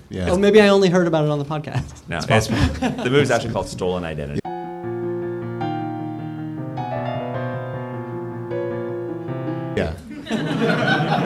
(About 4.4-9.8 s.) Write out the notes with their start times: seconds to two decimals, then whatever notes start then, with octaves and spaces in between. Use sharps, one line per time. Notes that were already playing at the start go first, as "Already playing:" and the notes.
4.45 F3 F#5 G#5
4.64 F3
4.83 A#2
5.02 F3
5.22 A#2
5.42 A#2
5.61 D#3 F5 G5
5.80 D#3
5.99 D#3
6.19 D#3
6.38 D#3
6.57 C3
6.77 B2 F#5 G#5
6.91 B2 D5 E5
7.05 D#5 F5
7.15 B2
7.20 B4
7.34 B2 C5
7.54 B2
7.74 B2
7.93 A#2
8.12 F3
8.32 A#2
8.50 F3 B4 C#5
8.71 A#2
8.89 A#2
9.09 E3
9.28 C3
9.47 E3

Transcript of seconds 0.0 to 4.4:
Yeah. Oh, maybe I only heard about it on the podcast. No, it's, the movie's actually called Stolen Identity.